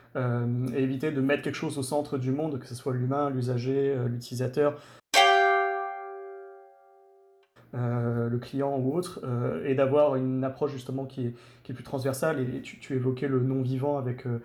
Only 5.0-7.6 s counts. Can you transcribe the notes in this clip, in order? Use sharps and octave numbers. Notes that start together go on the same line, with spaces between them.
G4 C#5 F5 G5